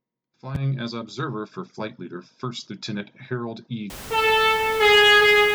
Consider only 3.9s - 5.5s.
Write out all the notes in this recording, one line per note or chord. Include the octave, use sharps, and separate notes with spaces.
A4
G#4
G#4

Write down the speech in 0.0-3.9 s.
Flying as observer for Flight Leader First Lieutenant Harold E.